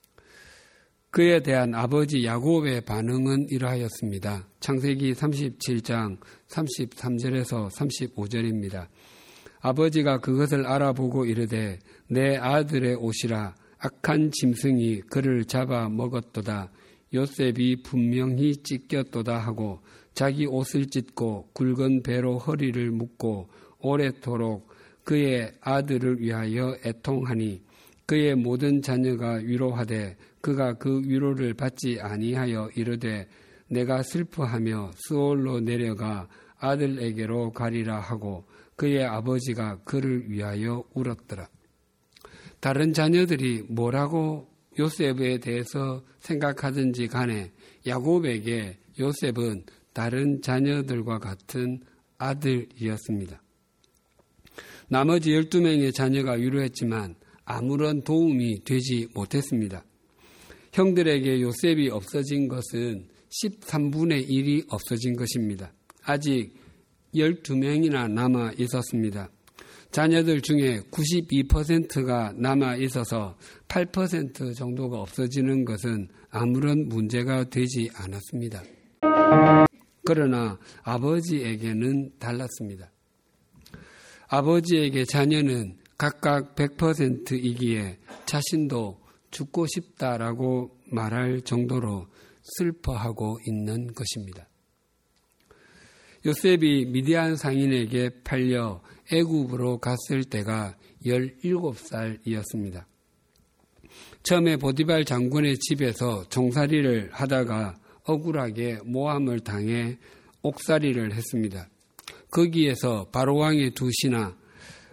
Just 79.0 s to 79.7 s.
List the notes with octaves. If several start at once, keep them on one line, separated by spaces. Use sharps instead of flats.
D#4
D#4
D#3
D#4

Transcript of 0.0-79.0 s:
그에 대한 아버지 야곱의 반응은 이러하였습니다. 창세기 37장 33절에서 35절입니다. 아버지가 그것을 알아보고 이르되 내 아들의 옷이라 악한 짐승이 그를 잡아 먹었도다. 요셉이 분명히 찢겼도다 하고 자기 옷을 찢고 굵은 배로 허리를 묶고 오래도록 그의 아들을 위하여 애통하니 그의 모든 자녀가 위로하되 그가 그 위로를 받지 아니하여 이르되 내가 슬퍼하며 수올로 내려가 아들에게로 가리라 하고 그의 아버지가 그를 위하여 울었더라. 다른 자녀들이 뭐라고 요셉에 대해서 생각하든지 간에 야곱에게 요셉은 다른 자녀들과 같은 아들이었습니다. 나머지 12명의 자녀가 유로했지만 아무런 도움이 되지 못했습니다. 형들에게 요셉이 없어진 것은 13분의 1이 없어진 것입니다. 아직 12명이나 남아 있었습니다. 자녀들 중에 92%가 남아 있어서 8% 정도가 없어지는 것은 아무런 문제가 되지 않았습니다.